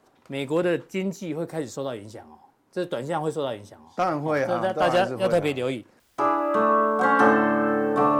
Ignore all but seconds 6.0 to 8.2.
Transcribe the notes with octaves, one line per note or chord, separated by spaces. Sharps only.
D4 E4 G#4
A3
C#4 C5 F#5
A2 D3 A4
D3 A3